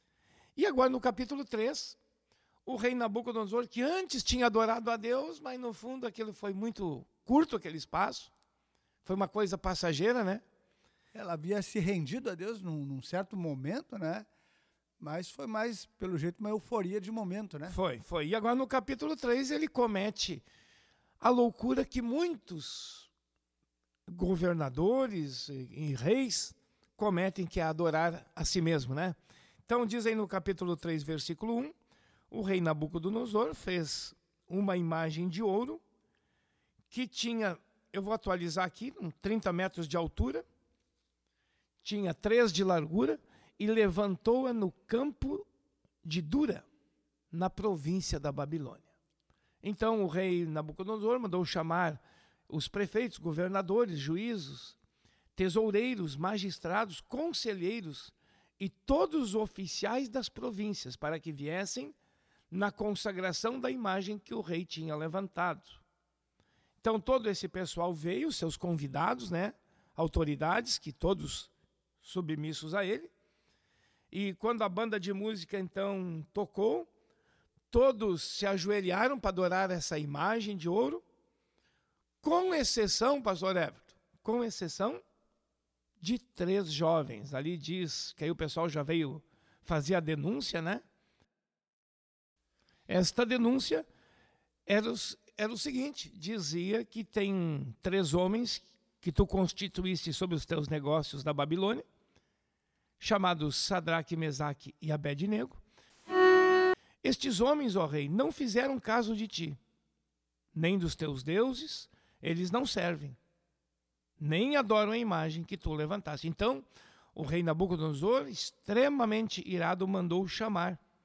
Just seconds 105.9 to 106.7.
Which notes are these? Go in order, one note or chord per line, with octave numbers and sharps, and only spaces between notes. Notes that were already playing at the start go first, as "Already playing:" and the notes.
E4 F#4